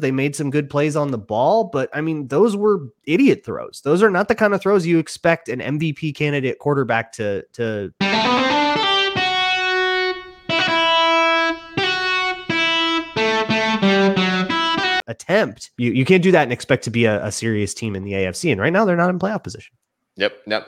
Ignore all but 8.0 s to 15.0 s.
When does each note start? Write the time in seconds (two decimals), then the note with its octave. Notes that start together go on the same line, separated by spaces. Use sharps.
8.01 G3
8.13 A3
8.25 B3
8.37 C4
8.50 D4
8.76 A4
8.83 G4
9.17 F#4
10.50 E4
10.59 F#4
10.68 E4
11.78 G4
11.83 F#4
12.50 E4
13.17 A3
13.50 A3
13.83 G3
14.17 F#3
14.50 E4
14.78 G4
14.83 F#4